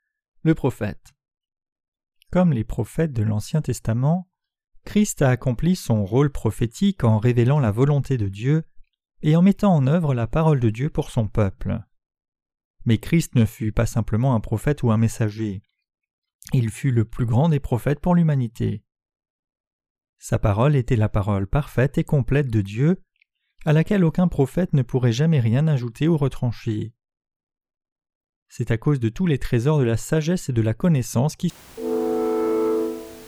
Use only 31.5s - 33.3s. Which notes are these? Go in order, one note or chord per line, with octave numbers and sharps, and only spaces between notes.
B3 E4 A4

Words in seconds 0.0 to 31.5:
Le prophète. Comme les prophètes de l'Ancien Testament, Christ a accompli son rôle prophétique en révélant la volonté de Dieu et en mettant en œuvre la parole de Dieu pour son peuple. Mais Christ ne fut pas simplement un prophète ou un messager. Il fut le plus grand des prophètes pour l'humanité. Sa parole était la parole parfaite et complète de Dieu, à laquelle aucun prophète ne pourrait jamais rien ajouter ou retrancher. C'est à cause de tous les trésors de la sagesse et de la connaissance qui